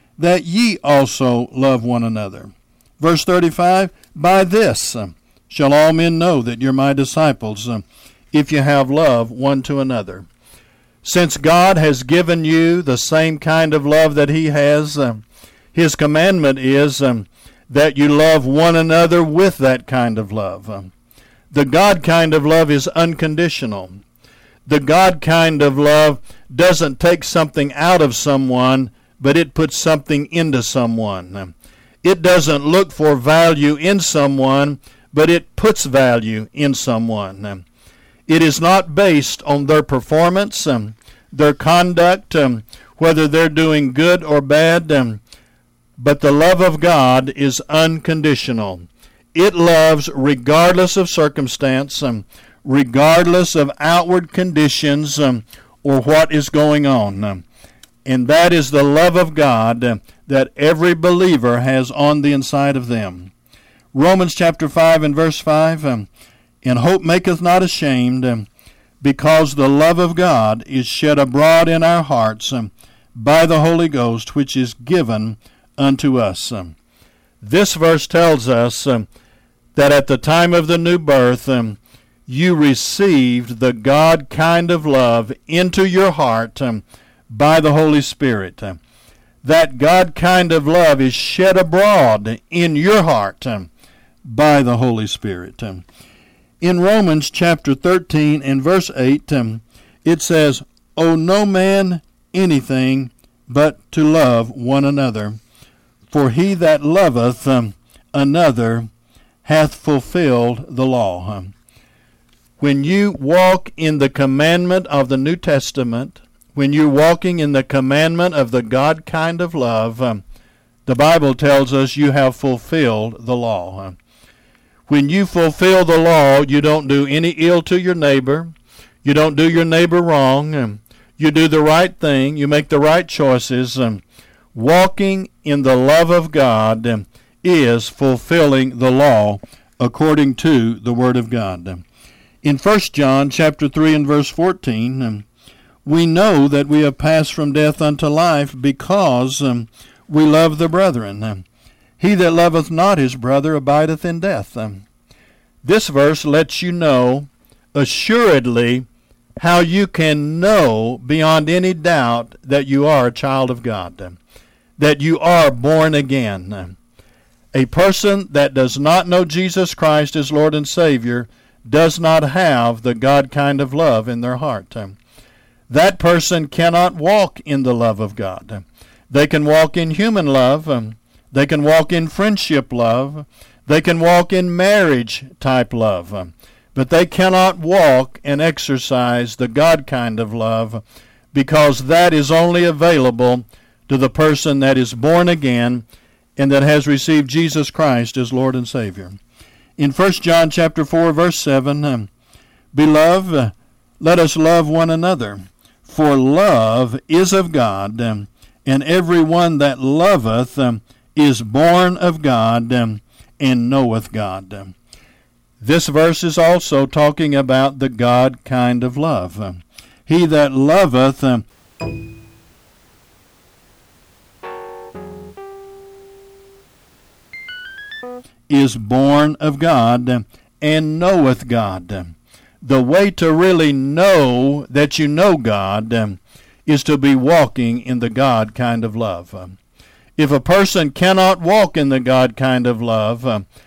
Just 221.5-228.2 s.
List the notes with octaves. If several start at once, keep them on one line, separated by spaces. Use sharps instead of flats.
G1 C#2 A2 E3 D#7
F#4 A#4 C#5 G5 A5
E2 F#3 G#4
G4
C7
F#6
G6
G#6
A6
B3